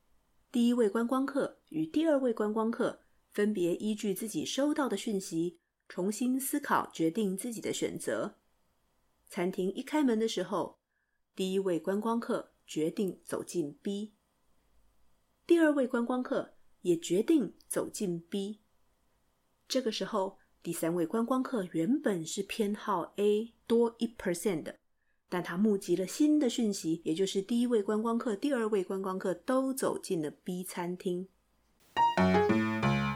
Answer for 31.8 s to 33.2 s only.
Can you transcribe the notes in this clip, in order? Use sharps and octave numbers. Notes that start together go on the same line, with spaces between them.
A#5
F#2
G#4
A2
C#2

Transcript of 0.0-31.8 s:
第一位观光客与第二位观光客分别依据自己收到的讯息，重新思考，决定自己的选择。餐厅一开门的时候，第一位观光客决定走进 B，第二位观光客也决定走进 B。这个时候，第三位观光客原本是偏好 A 多一 percent 的，但他募集了新的讯息，也就是第一位观光客、第二位观光客都走进了 B 餐厅，